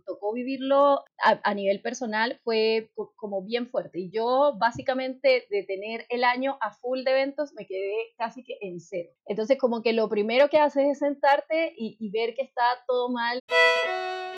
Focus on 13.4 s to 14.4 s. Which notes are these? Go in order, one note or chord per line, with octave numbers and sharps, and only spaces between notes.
B4 E5
F#4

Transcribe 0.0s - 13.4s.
tocó vivirlo a, nivel personal fue como bien fuerte. Y yo básicamente de tener el año a full de eventos me quedé casi que en cero. Entonces como que lo primero que haces es sentarte y, ver que está todo mal